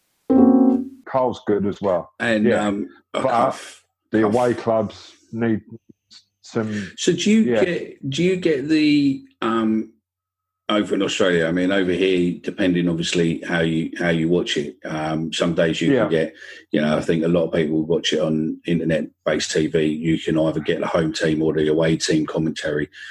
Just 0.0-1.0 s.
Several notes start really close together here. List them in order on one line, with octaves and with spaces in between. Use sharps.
C4 C#4 A#3 F#4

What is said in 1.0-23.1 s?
Carl's good as well. And Yeah. um, But can't- the away clubs need some. So do you Yeah. get do you get the um over in Australia? I mean, over here, depending obviously how you how you watch it. Um, some days you Yeah. can get, you know, I think a lot of people watch it on internet based TV. You can either get the home team or the away team commentary.